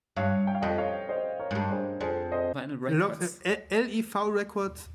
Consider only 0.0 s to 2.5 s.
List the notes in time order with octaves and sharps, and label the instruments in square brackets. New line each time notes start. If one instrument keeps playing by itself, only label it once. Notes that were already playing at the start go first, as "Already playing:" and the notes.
[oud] G2 [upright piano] C#5 F5
[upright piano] G5
F5
[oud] F2 [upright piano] D#5 G5
[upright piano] C#5 F5
C5 D#5
A#4 C#5
[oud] G#2
G2
[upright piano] G#4 C5
[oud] F2 [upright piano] G#4 C5
[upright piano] C5 D#5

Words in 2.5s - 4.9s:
Vinyl Lo- Records. äh, LIV Records